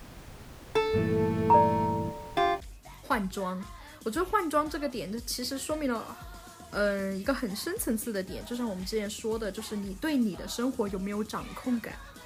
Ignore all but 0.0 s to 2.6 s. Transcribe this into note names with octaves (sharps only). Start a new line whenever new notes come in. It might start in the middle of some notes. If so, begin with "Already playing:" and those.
A4
G2 A#2 E3 A3
D5 A#5
F4 G4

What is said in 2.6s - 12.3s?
换装。我觉得换装这个点，就其实说明了，嗯，一个很深层次的点，就像我们之前说的，就是你对你的生活有没有掌控感。